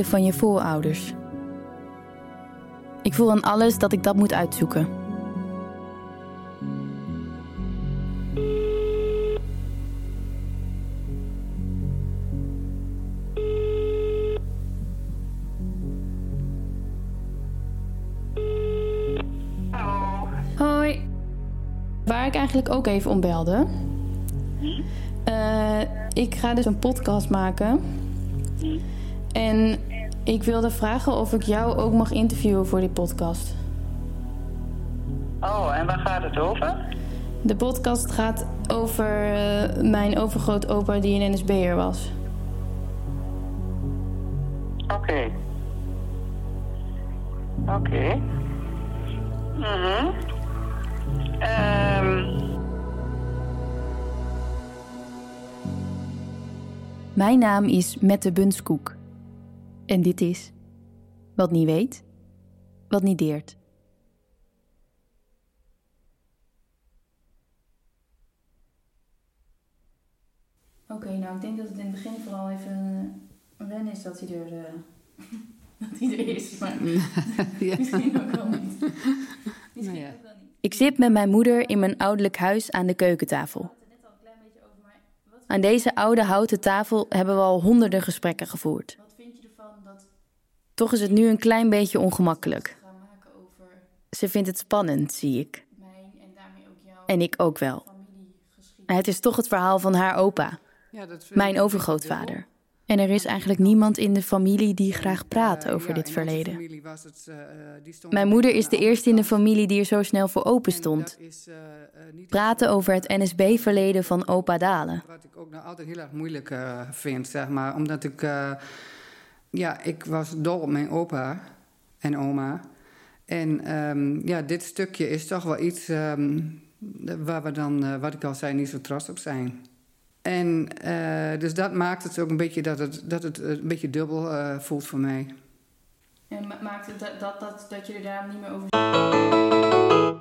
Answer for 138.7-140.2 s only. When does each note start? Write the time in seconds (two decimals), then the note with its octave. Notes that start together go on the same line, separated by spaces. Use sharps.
138.73 A2 A3
138.93 E3 C#4
139.12 A2 D4
139.32 A2 E4
139.51 A2 E4
139.63 E4
139.72 A2 F#4
139.90 E3 G#4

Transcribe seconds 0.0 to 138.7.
van je voorouders? Ik voel aan alles dat ik dat moet uitzoeken. Eigenlijk ook even om belde. Uh, ik ga dus een podcast maken. En ik wilde vragen of ik jou ook mag interviewen voor die podcast. Oh, en waar gaat het over? De podcast gaat over uh, mijn overgrootopa die een NSB'er was. Oké. Okay. Oké. Okay. Mhm. Um... Mijn naam is Mette Bunskoek. En dit is Wat niet weet, wat niet deert. Oké, okay, nou ik denk dat het in het begin vooral even een wen is dat hij er, uh, dat hij er is. Maar ja. misschien ook wel niet. Misschien nou ja. ook wel niet. Ik zit met mijn moeder in mijn ouderlijk huis aan de keukentafel. Aan deze oude houten tafel hebben we al honderden gesprekken gevoerd. Wat vind je ervan dat... Toch is het nu een klein beetje ongemakkelijk. Ze vindt het spannend, zie ik. En ik ook wel. Het is toch het verhaal van haar opa. Mijn overgrootvader. En er is eigenlijk niemand in de familie die graag praat Eh, over dit verleden. eh, eh, Mijn moeder is de eerste in de familie die er zo snel voor open En stond. Praten over het NSB-verleden van opa Dalen. Wat ik ook nog altijd heel erg moeilijk vind, zeg maar. Omdat ik... ja, ik was dol op mijn opa en oma. En ehm, ja, dit stukje is toch wel iets ehm, waar we dan, wat ik al zei, niet zo trots op zijn. En eh, dus dat maakt het ook een beetje dat het, dat het een beetje dubbel eh, voelt voor mij. En maakt het dat, dat, dat, dat je er daar niet meer over